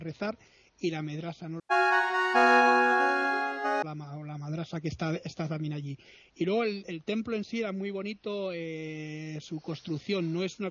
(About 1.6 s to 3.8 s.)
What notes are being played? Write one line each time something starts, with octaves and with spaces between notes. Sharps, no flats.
F#4 F5 G#5
F#5 A#5
F#4
F#5 A#5
B3 F5 G#5
F#4
C#4
G#4
C#4 D#5 F#5